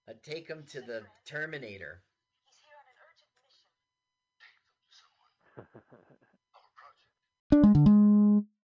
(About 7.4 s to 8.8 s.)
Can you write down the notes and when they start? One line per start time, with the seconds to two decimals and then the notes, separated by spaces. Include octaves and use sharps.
7.52 D4
7.63 G#3
7.75 D3
7.86 G#3